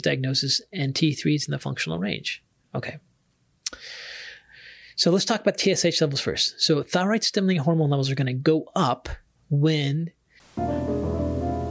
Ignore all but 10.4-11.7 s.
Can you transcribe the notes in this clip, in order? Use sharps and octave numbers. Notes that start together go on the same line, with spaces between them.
E1 F4
D4
C3 E4
G#3 D4
E2 E4
E4
E1 D4
C3
F4
G#3 E4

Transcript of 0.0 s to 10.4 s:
diagnosis and T3 is in the functional range? Okay. So let's talk about TSH levels first. So thyroid stimulating hormone levels are going to go up when